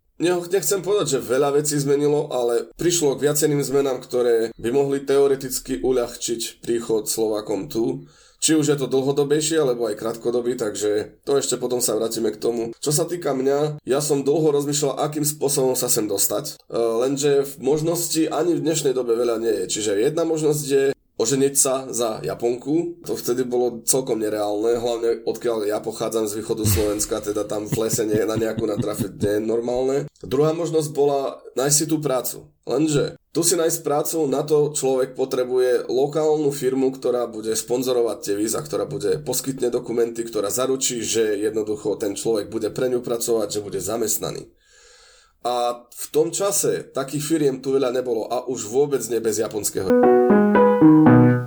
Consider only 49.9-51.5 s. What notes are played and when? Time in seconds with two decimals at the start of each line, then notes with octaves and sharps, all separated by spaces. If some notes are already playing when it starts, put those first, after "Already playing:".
Already playing: B3
50.03 F#4
50.30 G#3
50.55 B4
50.81 D#3
51.06 B2